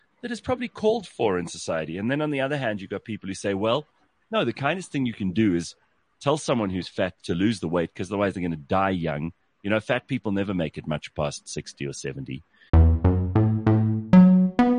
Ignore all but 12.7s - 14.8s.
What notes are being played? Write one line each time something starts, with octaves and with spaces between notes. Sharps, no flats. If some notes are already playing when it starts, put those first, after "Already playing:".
E2
F#2
A2
A2
F#3
B3